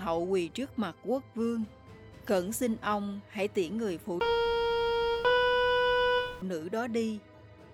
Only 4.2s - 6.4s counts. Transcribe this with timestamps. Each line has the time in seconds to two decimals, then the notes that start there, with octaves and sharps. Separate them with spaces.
4.21 A#4
5.25 B4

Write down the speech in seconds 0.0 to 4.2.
hậu quỳ trước mặt quốc vương. Khẩn xin ông hãy tiễn người phụ